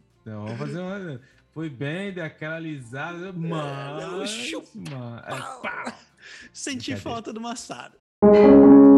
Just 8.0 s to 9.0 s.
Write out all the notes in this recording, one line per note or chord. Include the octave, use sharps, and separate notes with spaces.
G#3
C#4
C#4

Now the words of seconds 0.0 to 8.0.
Então, vamos fazer uma. Foi bem, deu aquela alisada, mas. mas Senti falta do Massaro.